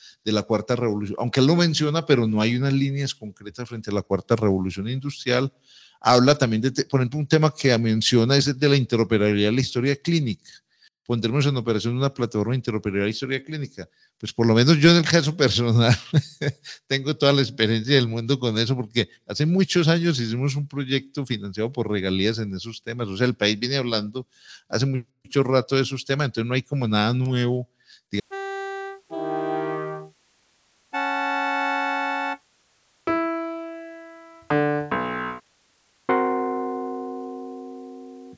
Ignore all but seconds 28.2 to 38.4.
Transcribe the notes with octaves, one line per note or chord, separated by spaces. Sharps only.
G4
D#3 E4 G4
C#4 F#5 A5
E4
D3
B1
C4 F#4 A#4 F#5 C6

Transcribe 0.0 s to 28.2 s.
de la cuarta revolución, aunque él lo menciona, pero no hay unas líneas concretas frente a la cuarta revolución industrial. Habla también de, por ejemplo, un tema que menciona es de la interoperabilidad de la historia clínica pondremos en operación una plataforma interoperable de historia clínica. Pues por lo menos yo en el caso personal tengo toda la experiencia del mundo con eso, porque hace muchos años hicimos un proyecto financiado por regalías en esos temas. O sea, el país viene hablando hace mucho rato de esos temas, entonces no hay como nada nuevo.